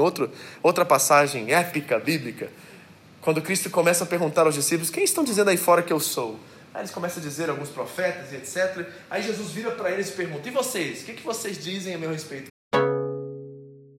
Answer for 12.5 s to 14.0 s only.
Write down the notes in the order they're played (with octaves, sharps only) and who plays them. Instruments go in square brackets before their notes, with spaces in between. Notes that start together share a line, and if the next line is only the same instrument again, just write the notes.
[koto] C#3 B3 C#5 E5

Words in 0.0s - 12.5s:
outro, outra passagem épica, bíblica? Quando Cristo começa a perguntar aos discípulos: Quem estão dizendo aí fora que eu sou? Aí eles começam a dizer alguns profetas e etc. Aí Jesus vira para eles e pergunta: E vocês? O que, que vocês dizem a meu respeito?